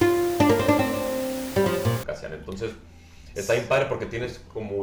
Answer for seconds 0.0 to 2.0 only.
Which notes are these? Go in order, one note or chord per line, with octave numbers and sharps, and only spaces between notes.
F4
D4
A#3
C4
D4
C4
G3
F3
A#2